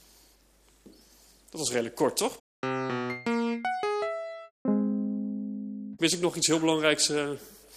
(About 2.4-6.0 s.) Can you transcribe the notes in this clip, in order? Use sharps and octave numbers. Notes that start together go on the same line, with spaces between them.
C3
B2
C7
A#3
F#5
G#4
E5
G#3 C4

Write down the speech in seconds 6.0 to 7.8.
Mis ik nog iets heel belangrijks? Uh...